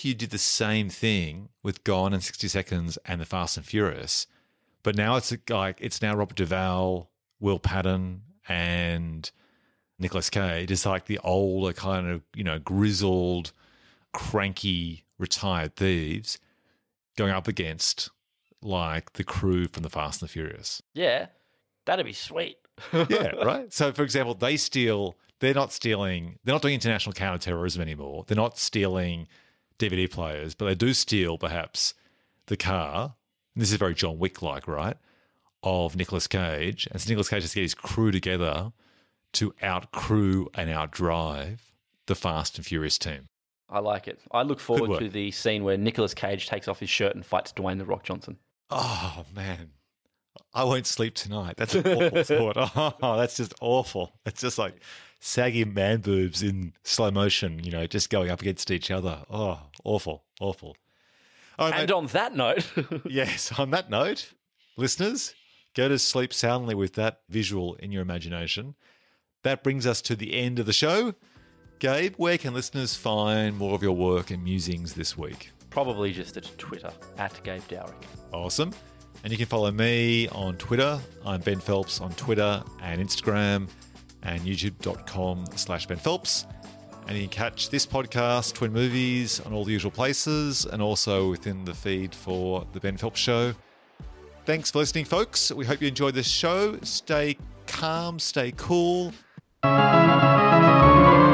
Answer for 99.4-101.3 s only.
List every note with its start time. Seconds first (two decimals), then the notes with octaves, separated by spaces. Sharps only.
99.63 C#3 E5
99.78 G#3 F5
99.92 E3 E5
100.07 C#3 F5
100.19 F5
100.22 C#3 E5
100.37 G#3 D#5
100.52 E3 E5
100.62 E5
100.67 C#3 D#5
100.82 D2 C#5
100.96 F3
101.06 B4
101.11 D3 C5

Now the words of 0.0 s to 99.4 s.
you did the same thing with Gone in 60 Seconds and The Fast and Furious, but now it's like it's now Robert Duvall, Will Patton, and Nicolas Cage. It's like the older kind of you know grizzled, cranky, retired thieves going up against like the crew from The Fast and the Furious. Yeah, that'd be sweet. yeah, right. So, for example, they steal. They're not stealing. They're not doing international counterterrorism anymore. They're not stealing DVD players, but they do steal perhaps the car. And this is very John Wick like, right? Of Nicolas Cage, and so Nicolas Cage has to get his crew together to out crew and outdrive the Fast and Furious team. I like it. I look forward to the scene where Nicolas Cage takes off his shirt and fights Dwayne the Rock Johnson. Oh man, I won't sleep tonight. That's an awful thought. Oh, that's just awful. It's just like saggy man boobs in slow motion, you know, just going up against each other. Oh, awful, awful. and mate. on that note, yes, on that note, listeners, go to sleep soundly with that visual in your imagination. That brings us to the end of the show. Gabe, where can listeners find more of your work and musings this week? Probably just at Twitter, at Gabe Dowrick. Awesome. And you can follow me on Twitter. I'm Ben Phelps on Twitter and Instagram and youtube.com slash Ben Phelps. And you can catch this podcast, Twin Movies, on all the usual places and also within the feed for The Ben Phelps Show. Thanks for listening, folks. We hope you enjoyed this show. Stay calm, stay cool